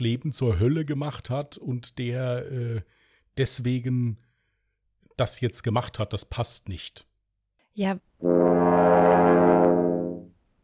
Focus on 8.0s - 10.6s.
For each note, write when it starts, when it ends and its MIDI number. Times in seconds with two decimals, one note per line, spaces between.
8.23 10.25 41
8.23 10.25 44